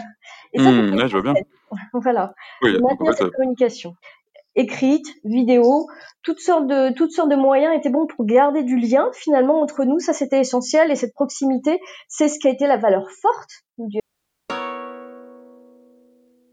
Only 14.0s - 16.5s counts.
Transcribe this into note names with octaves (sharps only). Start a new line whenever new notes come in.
B3 E4 A#4 C#5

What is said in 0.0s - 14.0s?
et ça, mmh, je vois bien. Voilà. Oui, maintenir cette communication écrite, vidéo, toutes sortes de toutes sortes de moyens étaient bons pour garder du lien finalement entre nous. Ça c'était essentiel et cette proximité, c'est ce qui a été la valeur forte